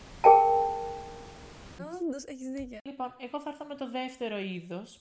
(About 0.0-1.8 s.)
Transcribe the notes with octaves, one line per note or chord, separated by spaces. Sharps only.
G#4 A#4 G5 A5